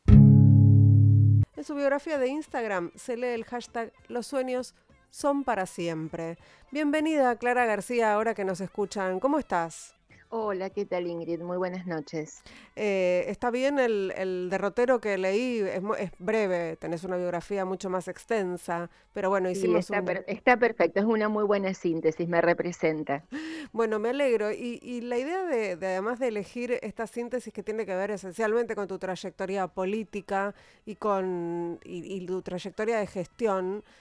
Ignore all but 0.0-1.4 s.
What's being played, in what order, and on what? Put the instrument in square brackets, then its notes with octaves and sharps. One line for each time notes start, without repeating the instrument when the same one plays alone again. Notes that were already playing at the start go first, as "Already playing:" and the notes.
[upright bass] G#2 C#3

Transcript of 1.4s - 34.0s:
En su biografía de Instagram se lee el hashtag Los sueños son para siempre. Bienvenida Clara García, ahora que nos escuchan. ¿Cómo estás? Hola, ¿qué tal Ingrid? Muy buenas noches. Eh, está bien el, derrotero que leí, es, breve, tenés una biografía mucho más extensa, pero bueno, hicimos... está, está perfecto, es una muy buena síntesis, me representa. Bueno, me alegro. Y, la idea de, además de elegir esta síntesis que tiene que ver esencialmente con tu trayectoria política y con y tu trayectoria de gestión,